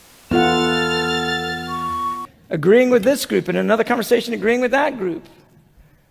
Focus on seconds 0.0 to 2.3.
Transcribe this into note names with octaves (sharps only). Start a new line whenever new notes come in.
E2 B3 F4 A4 F#5 F6 A6
C#6